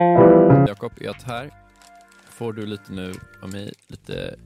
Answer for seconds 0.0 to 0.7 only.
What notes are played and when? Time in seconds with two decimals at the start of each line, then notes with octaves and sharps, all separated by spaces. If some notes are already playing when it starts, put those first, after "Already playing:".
Already playing: F3
0.15 E3 G3 B3 E4
0.50 C#3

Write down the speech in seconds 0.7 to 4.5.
Jakob är att här får du lite nu av mig lite,